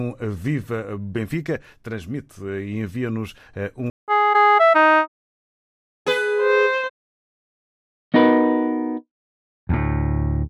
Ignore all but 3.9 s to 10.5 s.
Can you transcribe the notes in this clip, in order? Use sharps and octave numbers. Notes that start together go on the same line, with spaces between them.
G#4
G#4
E5
D#4
G#4 B4
C5
B3 D#4 F#4 A#4 B4
D2 A2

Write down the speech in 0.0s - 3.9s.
um Viva Benfica, transmite e envia-nos eh, um